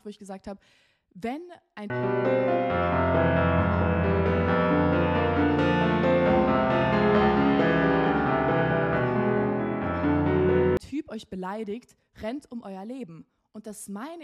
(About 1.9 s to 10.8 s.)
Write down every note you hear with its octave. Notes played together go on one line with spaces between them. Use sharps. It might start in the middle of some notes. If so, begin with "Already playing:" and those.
Already playing: B2
G3
C4
F4
F2
C3
E3
F2
G#2
E3
G3
B3
F2
D3
F3
A#3
D3
F3
A3
C4
C#2
C3
F3
G#3
C#2
C#3
E3
G3
D2
C3
E3
G3
B2
G#3
C#4
E4
F2
D3
F#3
B3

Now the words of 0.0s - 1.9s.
wo ich gesagt habe, wenn ein